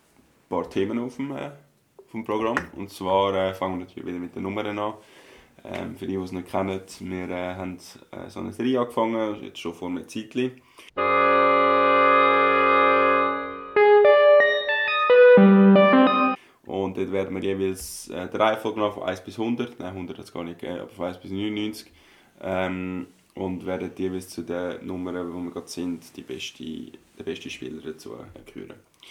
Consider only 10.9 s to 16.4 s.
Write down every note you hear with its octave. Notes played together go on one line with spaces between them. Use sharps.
F#2 G#4 C5 D5
G#4
D5
A#6
A5
D#6
B4
G3
D5
C4
D#6